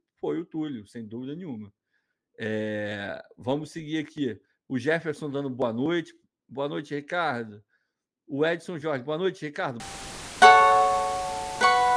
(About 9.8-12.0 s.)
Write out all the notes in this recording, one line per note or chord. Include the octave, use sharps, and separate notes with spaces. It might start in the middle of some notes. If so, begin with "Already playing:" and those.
Already playing: G5
A4 C#5 F#5 A5
B4 F#5 C#6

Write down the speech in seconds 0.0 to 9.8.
foi o Túlio, sem dúvida nenhuma. É, vamos seguir aqui. O Jefferson dando boa noite. Boa noite, Ricardo. O Edson Jorge, boa noite, Ricardo.